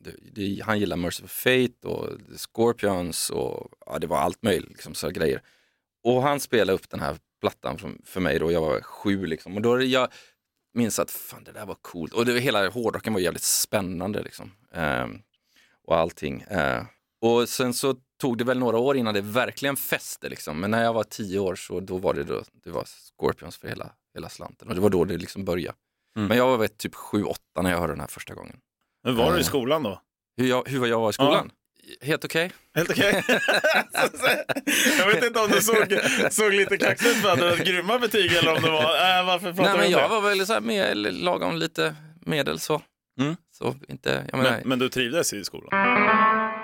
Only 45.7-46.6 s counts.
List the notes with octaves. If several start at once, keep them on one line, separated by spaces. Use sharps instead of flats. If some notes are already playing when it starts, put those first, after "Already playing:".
G3
B3
G#3
A3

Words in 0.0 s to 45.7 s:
det, han gillade Merciful Fate och Scorpions och ja, det var allt möjligt, liksom, så här grejer. Och han spelade upp den här plattan för, för mig då jag var sju liksom. Och då jag minns att fan det där var coolt. Och det, var- hela hårdrocken var jävligt spännande liksom. Ehm, och allting. Eh, och sen så tog det väl några år innan det verkligen fäste liksom. Men när jag var tio år så då var det, då, det var Scorpions för hela, hela slanten. Och det var då det liksom började. Mm. Men jag var väl typ sju, åtta när jag hörde den här första gången. Hur var du i Eh. skolan då? Hur jag, hur jag var i skolan? Helt okej. Helt okej? jag vet inte om du såg, såg lite kaxig ut för att du hade grymma betyg eller om det var, äh, varför pratar Nej men jag var väl så här med, lagom lite medel så. Mm. Så inte, jag menar, Men, men du trivdes i skolan?